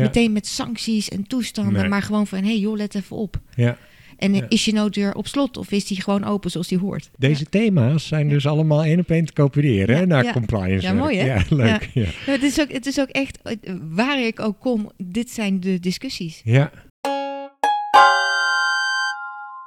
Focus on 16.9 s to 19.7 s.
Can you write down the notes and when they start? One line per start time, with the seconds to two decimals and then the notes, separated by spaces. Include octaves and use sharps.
17.05 C#4
17.63 G#5
17.94 G4 C#5 F5 G#5 C6 F6 G6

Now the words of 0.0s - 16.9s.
meteen met sancties en toestanden, Nee. maar gewoon van, hé hey joh, let even op. ja. En eh, Ja. is je nooddeur op slot of is die gewoon open zoals die hoort? Deze thema's zijn dus allemaal één op één te kopiëren hè, naar compliance. Ja, mooi, hè? Ja, leuk. Ja. Ja, het, is ook, het is ook echt, eh, waar ik ook kom, dit zijn de discussies. Ja.